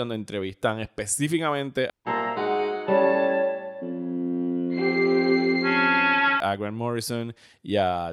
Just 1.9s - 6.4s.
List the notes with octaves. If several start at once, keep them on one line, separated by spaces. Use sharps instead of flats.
A#2 A4 C5 E5 A#5
G#3 D#4 F#4 F#5
A2 G3 C#4 C#5 A5
F2
C4 G4 C7
C#4 A5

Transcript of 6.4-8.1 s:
a Grant Morrison y a